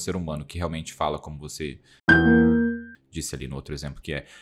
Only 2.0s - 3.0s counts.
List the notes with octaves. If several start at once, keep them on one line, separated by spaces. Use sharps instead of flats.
E2 G6
A#3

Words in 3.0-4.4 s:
disse ali no outro exemplo, que é,